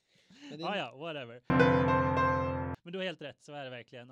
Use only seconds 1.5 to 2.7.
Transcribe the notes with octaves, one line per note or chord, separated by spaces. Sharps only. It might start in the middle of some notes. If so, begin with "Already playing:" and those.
Already playing: F1 F2 D3 F3 C4
B4
C5
C5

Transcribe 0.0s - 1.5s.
Men det ah, ja, whatever.